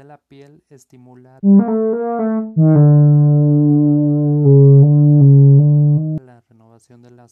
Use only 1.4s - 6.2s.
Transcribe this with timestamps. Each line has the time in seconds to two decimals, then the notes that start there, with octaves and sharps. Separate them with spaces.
1.43 G3
1.59 A#3
1.68 A3
1.93 A#3
2.19 A3
2.56 D#3
2.75 D3
4.45 C#3
4.82 D3
5.21 C#3
5.58 D3
5.97 D#3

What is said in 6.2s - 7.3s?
la renovación de las